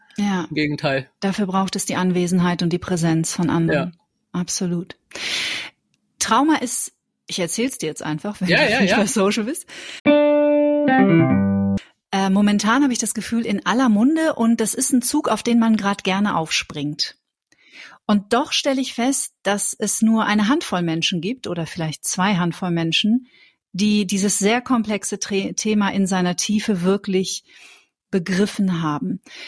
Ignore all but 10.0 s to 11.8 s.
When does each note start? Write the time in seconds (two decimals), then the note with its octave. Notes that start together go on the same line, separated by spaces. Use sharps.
10.07 D4
10.88 C4
10.98 G3
11.09 E3
11.19 C3
11.30 G2